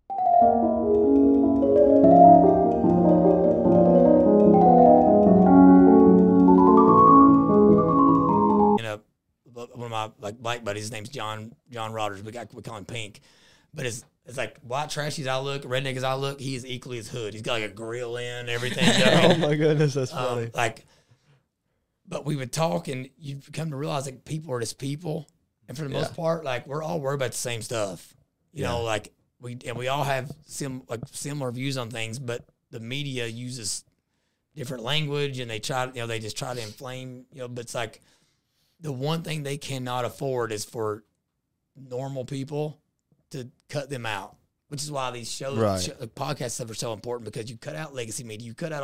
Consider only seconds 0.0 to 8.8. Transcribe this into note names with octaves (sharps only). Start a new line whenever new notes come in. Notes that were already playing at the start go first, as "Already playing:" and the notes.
G5
F#5
F5
E5
A#3 D#5
E4
G#4
C#4
A#3
E4
G#4 C#5
D5
C#4
D#5
F3 E5
F5
D#4 E5
G4
A#3
F3 D#5
C#5
D#4 D5
C#5
G4 D5
A#3 D5
F3 C#5
D5
B3 D5
C#5
D#4 D5
G#3
F3
G5
F#5
B3 F5
E5
D#4 D#5
G#3
F#3 E5
F#5
C#4 G5
G#5
F#4
A3
F#3
C#4
F#4 A5
B5
A3 C6
D6
E3 C#6
C#6
C#4 D6
E3
G#3
E3
D6
C#4 C#6
C6
E3 B5
G#3 A#5
G#3 A5
G#5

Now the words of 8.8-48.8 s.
and a one of my like bike buddies. His name's John John Rodgers. We got we call him Pink. but it's it's like white trash as I look, redneck as I look, he is equally as hood. He's got like a grill in, everything. You know what I Oh my goodness, that's Um, funny. like, but we would talk, and you'd come to realize like people are just people, and for the most part, like we're all worried about the same stuff. You know, like we and we all have sim like similar views on things, but the media uses different language, and they try, you know, they just try to inflame. You know, but it's like the one thing they cannot afford is for normal people to cut them out. Which is why these shows, Right. show, podcast stuff are so important because you cut out legacy media, you cut out